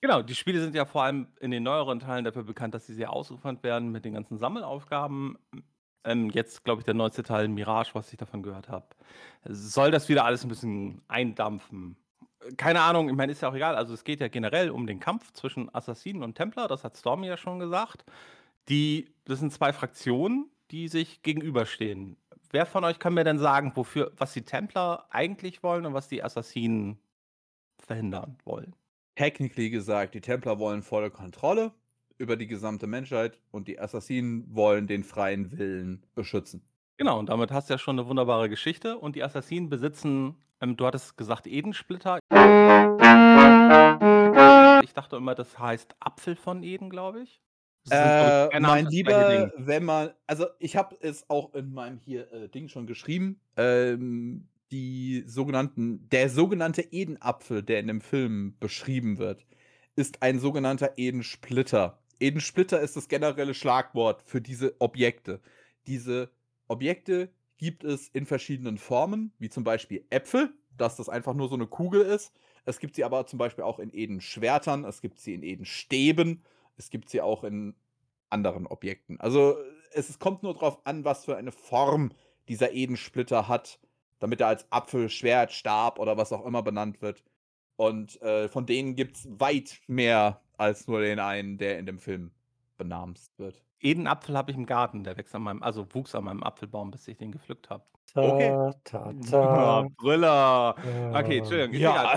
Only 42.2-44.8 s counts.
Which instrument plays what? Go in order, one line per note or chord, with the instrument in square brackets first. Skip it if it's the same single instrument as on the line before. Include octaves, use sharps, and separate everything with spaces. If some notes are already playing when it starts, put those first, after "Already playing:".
[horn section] G2 [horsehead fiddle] G#3
[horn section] G#2
[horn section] A#2 [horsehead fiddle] A#3
[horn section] C#3
D#3
[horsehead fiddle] G#3
[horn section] C#3 [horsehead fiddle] C#4